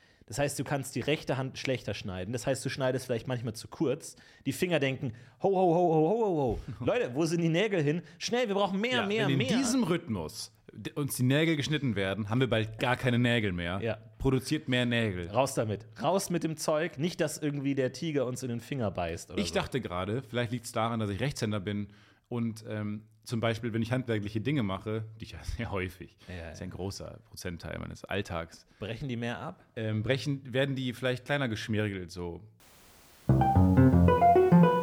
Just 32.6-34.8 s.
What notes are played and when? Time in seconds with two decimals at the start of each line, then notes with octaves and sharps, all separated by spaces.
33.29 C2
33.41 G5
33.55 F#2
33.77 C3
33.92 F2
34.08 B4
34.22 F5
34.36 F#4
34.52 F3
34.63 B4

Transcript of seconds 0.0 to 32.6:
Das heißt, du kannst die rechte Hand schlechter schneiden. Das heißt, du schneidest vielleicht manchmal zu kurz. Die Finger denken, ho, ho, ho, ho, ho, ho, ho. Leute, wo sind die Nägel hin? Schnell, wir brauchen mehr, ja, mehr, wenn mehr. in diesem Rhythmus uns die Nägel geschnitten werden, haben wir bald gar keine Nägel mehr. Ja. Produziert mehr Nägel. Raus damit. Raus mit dem Zeug. Nicht, dass irgendwie der Tiger uns in den Finger beißt. Oder Ich so. dachte gerade, vielleicht liegt es daran, dass ich Rechtshänder bin und ähm, zum Beispiel, wenn ich handwerkliche Dinge mache, die ich ja sehr häufig, Ja, ist ja ein großer Prozentteil meines Alltags, brechen die mehr ab? ähm, brechen, werden die vielleicht kleiner geschmirgelt so.